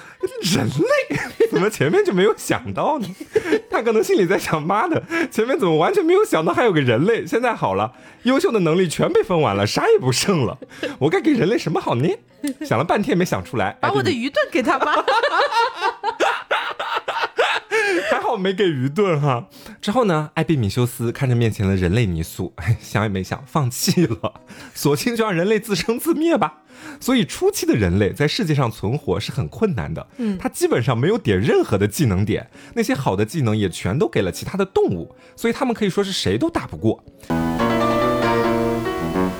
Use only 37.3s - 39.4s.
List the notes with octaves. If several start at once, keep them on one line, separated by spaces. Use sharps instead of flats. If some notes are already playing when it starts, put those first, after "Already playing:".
Already playing: E2 B3 B4
A#2 C#4 C#5
E4 E5
D4 D5
D4 D5
B2 D4 D5
A#2 A#3 A#4
A#2 E4
F#4
E2
F#2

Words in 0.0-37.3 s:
人类怎么前面就没有想到呢？他可能心里在想：妈的，前面怎么完全没有想到还有个人类？现在好了，优秀的能力全被分完了，啥也不剩了，我该给人类什么好呢？想了半天没想出来，把我的愚钝给他吧。没给愚钝哈。之后呢，艾比米修斯看着面前的人类泥塑，哎 想也没想，放弃了，索性就让人类自生自灭吧。所以初期的人类在世界上存活是很困难的，嗯，他基本上没有点任何的技能点，那些好的技能也全都给了其他的动物，所以他们可以说是谁都打不过。